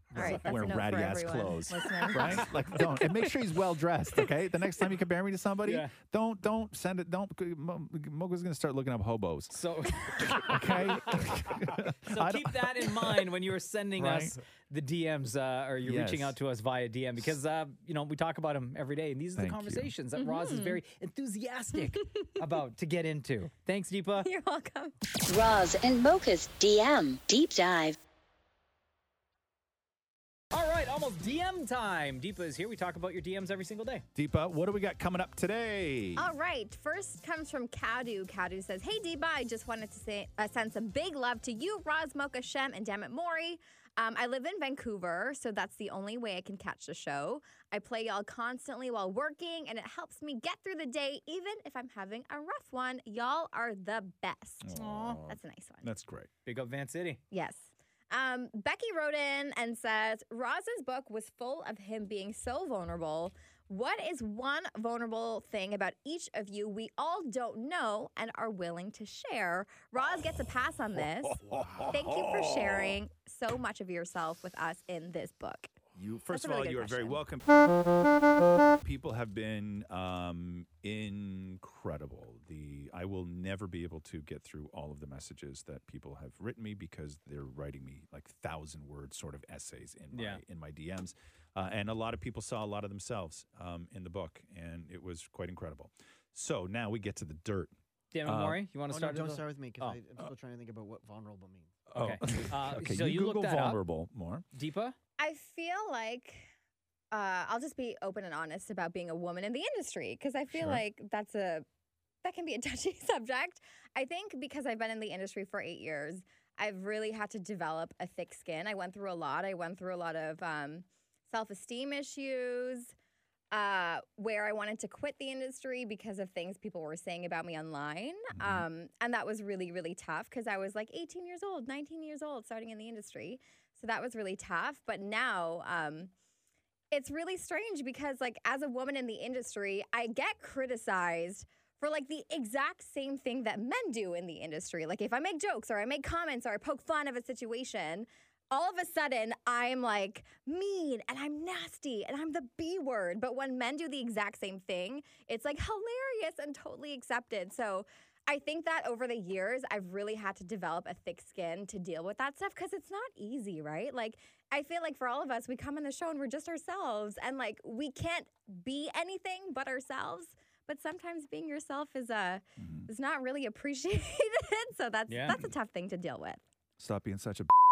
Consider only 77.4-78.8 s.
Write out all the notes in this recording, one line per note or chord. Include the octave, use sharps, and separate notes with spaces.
D4
F3
F3
D4
D4
F3
D4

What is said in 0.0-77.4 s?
All right, that's wearing ratty ass everyone clothes, listening. right? Like, don't and make sure he's well dressed. Okay, the next time you compare me to somebody, Yeah. don't don't send it. Don't Mo- Mocha's going to start looking up hobos. So, Okay, so keep that in mind when you are sending us the DMs uh, or you're reaching out to us via DM because uh, you know we talk about them every day, and these are Thank the you. conversations that Roz is very enthusiastic about to get into. Thanks, Deepa. You're welcome. Roz and Mocha's DM Deep Dive. All right, almost DM time. Deepa is here. We talk about your DMs every single day. Deepa, what do we got coming up today? All right. First comes from Kadu. Kadu says, Hey, Deepa, I just wanted to say, uh, send some big love to you, Roz, Mocha, Shem, and Dammit Mori. Um, I live in Vancouver, so that's the only way I can catch the show. I play y'all constantly while working, and it helps me get through the day, even if I'm having a rough one. Y'all are the best. That's a nice one. That's great. Big up Van City. Yes. Um, Becky wrote in and says Roz's book was full of him being so vulnerable. What is one vulnerable thing about each of you we all don't know and are willing to share? Roz gets a pass on this. Thank you for sharing so much of yourself with us in this book. You first That's of all, really good you are very welcome.